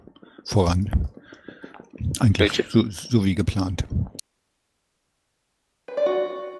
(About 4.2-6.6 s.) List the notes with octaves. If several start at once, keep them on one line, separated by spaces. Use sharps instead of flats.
B4
D5
F#4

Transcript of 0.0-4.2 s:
voran. Eigentlich so, so wie geplant.